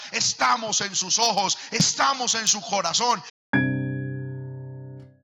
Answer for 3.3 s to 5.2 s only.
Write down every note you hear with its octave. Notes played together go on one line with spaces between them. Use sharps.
G2 C3 G#6 D7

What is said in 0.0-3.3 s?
Estamos en sus ojos. Estamos en su corazón.